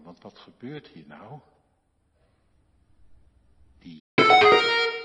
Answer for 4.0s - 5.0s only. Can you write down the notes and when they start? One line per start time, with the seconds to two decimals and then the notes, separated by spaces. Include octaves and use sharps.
4.19 A4
4.30 F#5
4.41 G#4
4.52 A#4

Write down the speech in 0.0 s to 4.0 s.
Want wat gebeurt hier nou? Die